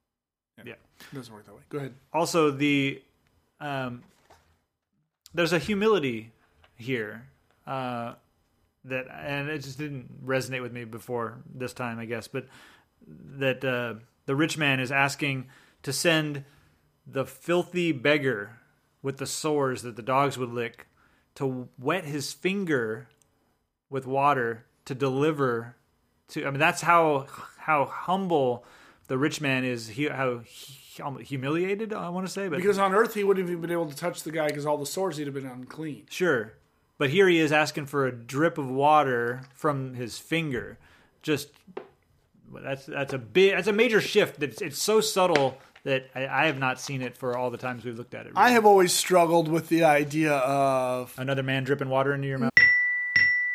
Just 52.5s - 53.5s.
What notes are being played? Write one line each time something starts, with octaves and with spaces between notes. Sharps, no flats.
B6
B6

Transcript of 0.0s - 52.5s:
Yeah. It doesn't work that way. Go ahead. Also, the um, there's a humility here uh, that, and it just didn't resonate with me before this time, I guess. But that uh, the rich man is asking to send the filthy beggar with the sores that the dogs would lick to wet his finger with water to deliver to. I mean, that's how how humble the rich man is. He, how humiliated I want to say, but Because on earth, he wouldn't have even been able to touch the guy because all the sores he'd have been unclean. Sure. But here he is asking for a drip of water from his finger. Just that's that's a big that's a major shift. It's it's so subtle that I, I have not seen it for all the times we've looked at it. I have always struggled with the idea of Another man dripping water into your mouth.